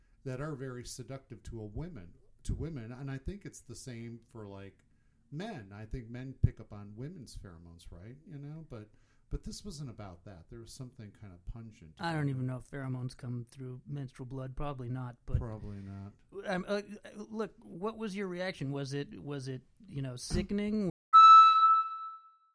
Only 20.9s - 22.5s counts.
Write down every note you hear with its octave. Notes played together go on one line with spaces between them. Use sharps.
E6